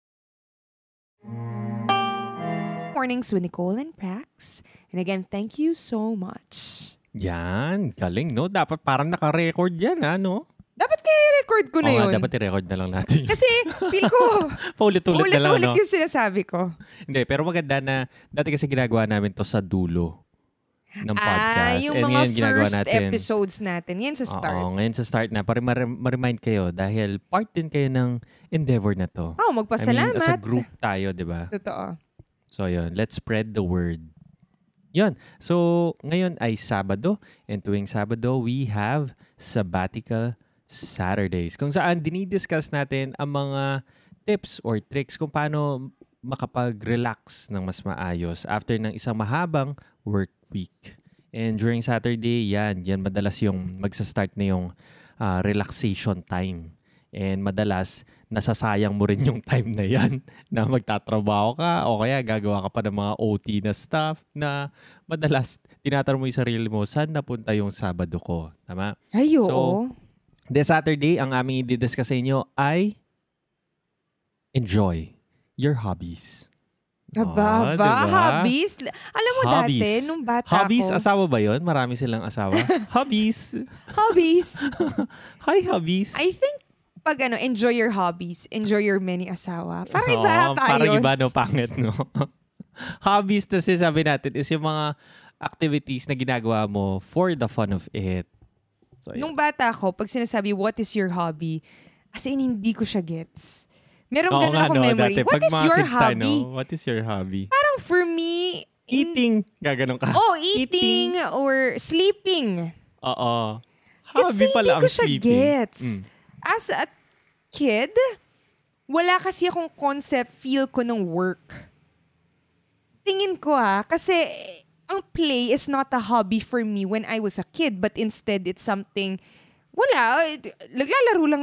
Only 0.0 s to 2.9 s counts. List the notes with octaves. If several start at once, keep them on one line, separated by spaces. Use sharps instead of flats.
A#2 G#3
G4
E3 G#3 F5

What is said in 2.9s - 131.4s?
Mornings with Nicole and Prax. And again, thank you so much. Yan, galing, no? Dapat parang naka-record yan, ha, no? Dapat kaya record ko na Oo nga, yun. dapat i-record na lang natin. yun. Kasi feel ko, Paulit-ulit na lang, ulit-ulit no? yung sinasabi ko. Hindi, pero maganda na, dati kasi ginagawa namin to sa dulo ng podcast. Ah, yung And mga ngayon, ginagawa first natin. episodes natin. Yan sa start. Oo, ngayon sa start na, para ma- ma-remind kayo dahil part din kayo ng endeavor na to. Oh, I mean, magpasalamat. as a group tayo, di ba? Totoo. So, yun. Let's spread the word. Yun. So, ngayon ay Sabado. And tuwing Sabado, we have Sabbatical Saturdays. Kung saan dinidiscuss natin ang mga tips or tricks kung paano makapag-relax ng mas maayos after ng isang mahabang work week. And during Saturday, yan, yan madalas yung magsa-start na yung ah, relaxation time. And madalas, nasasayang mo rin yung time na yan na magtatrabaho ka o kaya gagawa ka pa ng mga OT na stuff na madalas tinatanong mo yung sarili mo, saan napunta yung Sabado ko? Tama? Ay, oo. So, This Saturday, ang aming i-discuss sa inyo ay enjoy your hobbies. Aba, Ah, ba? diba? Hobbies? Alam mo dati, nung bata Hobbies, ko. asawa ba yon? Marami silang asawa. hobbies. hobbies. Hi, hobbies. I think pag ano, enjoy your hobbies, enjoy your many asawa. Parang iba Oo, ata Parang iba, no? Pangit, no? hobbies, kasi sabi natin, is yung mga activities na ginagawa mo for the fun of it. So, yun. Nung bata ko, pag sinasabi, what is your hobby? As in, hindi ko siya gets. Merong Oo ganun nga, akong no? memory. Dati, What pag is mga your kids tayo, hobby? no? What is your hobby? Parang for me, in- Eating. Gaganon ka. oh, eating, or sleeping. Oo. Kasi Hobby pala hindi ang ko siya sleeping. gets. Mm. As a kid, wala kasi akong concept feel ko ng work. Tingin ko ha, kasi ang play is not a hobby for me when I was a kid, but instead it's something, wala, naglalaro lang